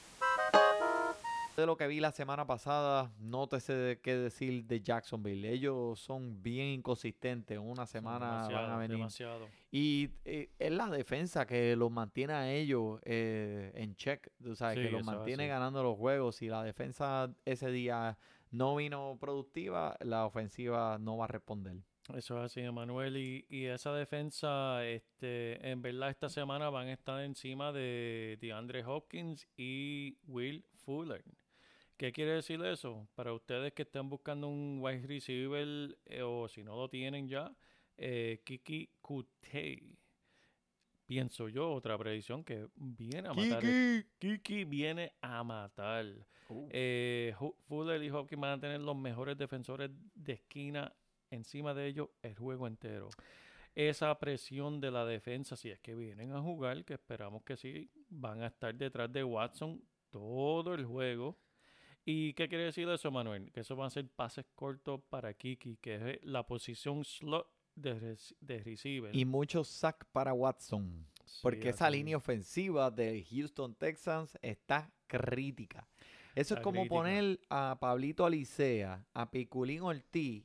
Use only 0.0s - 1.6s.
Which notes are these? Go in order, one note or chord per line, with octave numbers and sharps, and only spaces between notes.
C5 B5 E6
C5 D#5 F#5
G#4 C5 C#5 D#5 F#5
E4 F4 A#4
A#5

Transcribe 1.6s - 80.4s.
de lo que vi la semana pasada, no te sé qué decir de Jacksonville. Ellos son bien inconsistentes. Una semana van a venir. demasiado. Y eh, es la defensa que los mantiene a ellos eh, en check. Sabes, Sí, que los mantiene ganando los juegos. Si la defensa ese día no vino productiva, la ofensiva no va a responder. Eso es así, Emanuel. Y, y esa defensa, este, en verdad, esta semana van a estar encima de DeAndre Hopkins y Will Fuller. ¿Qué quiere decir eso? Para ustedes que estén buscando un wide receiver eh, o si no lo tienen ya, eh, Kiki Kutei. Pienso yo, otra predicción que viene a matar. Kiki viene a matar. Eh, Hu- Fuller y Hopkins van a tener los mejores defensores de esquina encima de ellos el juego entero. Esa presión de la defensa, si es que vienen a jugar, que esperamos que sí, van a estar detrás de Watson todo el juego. ¿Y qué quiere decir eso, Manuel? Que eso van a ser pases cortos para Kiki, que es la posición slot de, de receiver. Y muchos sacks para Watson. Sí, Porque esa línea ofensiva de Houston Texans está crítica. Eso es como crítica. poner a Pablito Alicea, a Piculín Ortiz